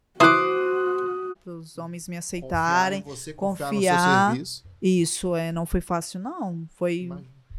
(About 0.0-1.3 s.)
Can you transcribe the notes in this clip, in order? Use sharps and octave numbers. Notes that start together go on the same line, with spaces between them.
E3 F#4 C5 D6 D#6 F#6